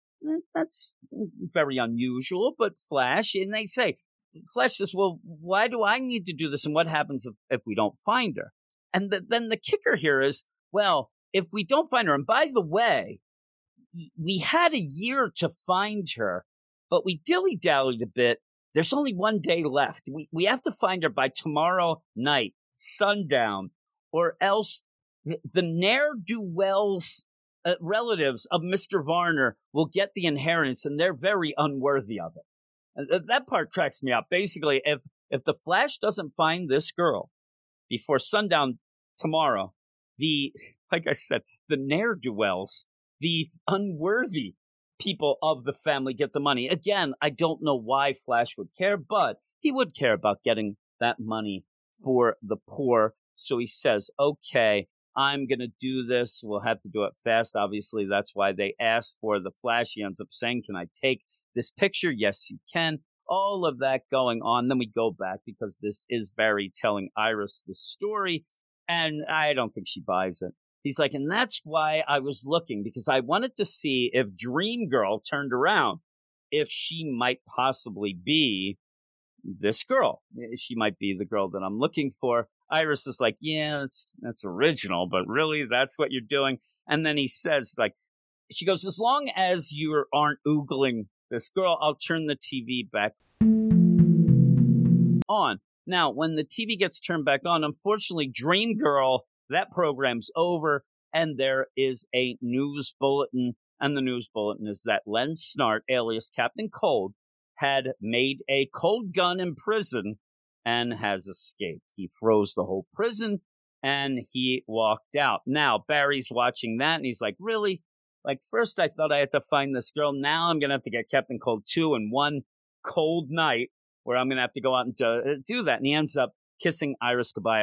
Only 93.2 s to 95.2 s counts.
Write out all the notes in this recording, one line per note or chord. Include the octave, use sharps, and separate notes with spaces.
A3
F3
E3
C3
A#3
F3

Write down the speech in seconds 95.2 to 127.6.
on. Now, when the TV gets turned back on, unfortunately, Dream Girl that program's over, and there is a news bulletin. And the news bulletin is that Len Snart, alias Captain Cold, had made a cold gun in prison and has escaped. He froze the whole prison and he walked out. Now, Barry's watching that and he's like, Really? Like, first I thought I had to find this girl. Now I'm going to have to get Captain Cold 2 and one cold night where I'm going to have to go out and do, uh, do that. And he ends up kissing Iris goodbye.